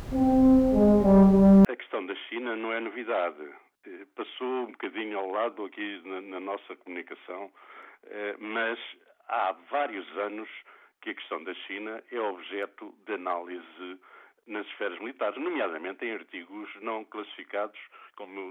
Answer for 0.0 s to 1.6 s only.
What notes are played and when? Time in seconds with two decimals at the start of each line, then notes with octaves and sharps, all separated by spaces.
0.13 C4
0.73 G#3
1.02 G3
1.32 G3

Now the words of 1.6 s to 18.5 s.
A questão da China não é novidade passou um bocadinho ao lado aqui na, na nossa comunicação, eh, mas há vários anos que a questão da China é objeto de análise nas esferas militares, nomeadamente em artigos não classificados, como